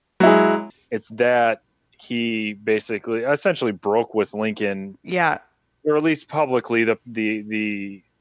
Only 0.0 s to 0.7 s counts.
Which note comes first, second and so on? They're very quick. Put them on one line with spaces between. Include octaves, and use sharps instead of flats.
F#3 E4 G#3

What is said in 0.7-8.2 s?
it's that he basically essentially broke with Lincoln, yeah, or at least publicly. The the the